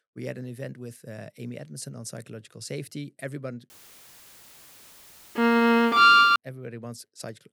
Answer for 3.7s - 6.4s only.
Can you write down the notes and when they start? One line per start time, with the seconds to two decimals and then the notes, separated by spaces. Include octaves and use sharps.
5.37 A#3
5.94 D6 F6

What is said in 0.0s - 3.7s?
we had an event with uh, Amy Edmondson on psychological safety. Everyone,